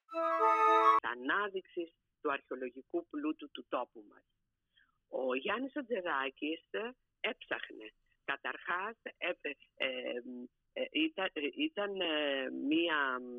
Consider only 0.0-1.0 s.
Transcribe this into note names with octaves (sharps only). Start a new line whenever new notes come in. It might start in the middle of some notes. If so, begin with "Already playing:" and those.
E4 E6
D#6
C#6
A4 D#6
E4
C#6